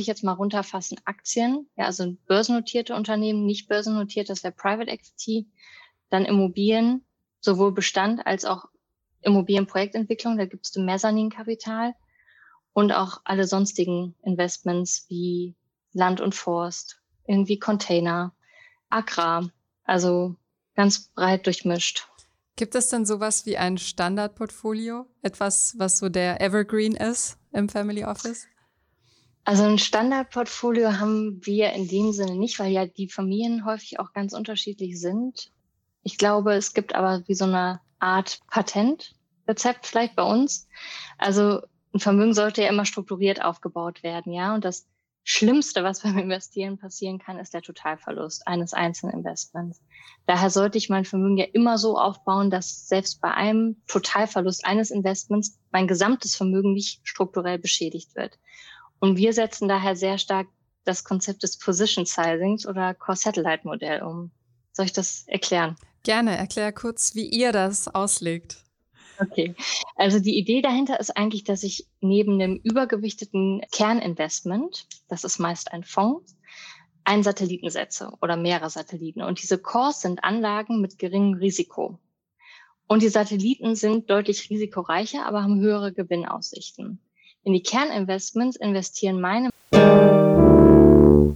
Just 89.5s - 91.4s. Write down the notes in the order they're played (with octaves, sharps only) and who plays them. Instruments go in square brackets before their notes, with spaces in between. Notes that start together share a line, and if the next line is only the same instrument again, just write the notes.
[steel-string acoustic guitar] D#3 G3 D5 [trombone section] G#3
[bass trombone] D2 [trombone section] E4